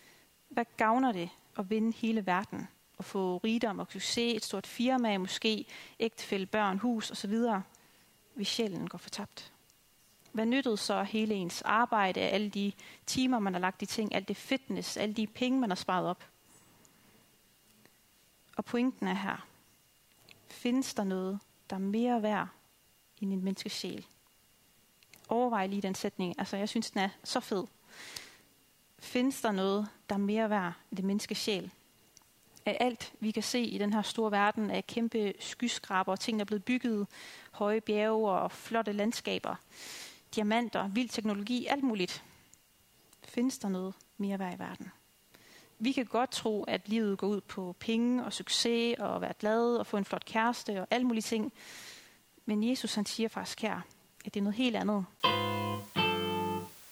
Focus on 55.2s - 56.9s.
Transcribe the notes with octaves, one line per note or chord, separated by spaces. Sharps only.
G#2 F4 B4 C5
G2 F3 A4 A5